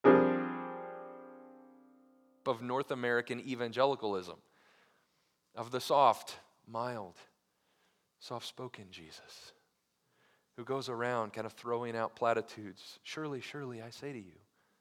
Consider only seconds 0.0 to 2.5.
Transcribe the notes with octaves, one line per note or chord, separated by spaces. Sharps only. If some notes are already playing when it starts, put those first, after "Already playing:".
F3 G3 C4 D4 G#4 A#4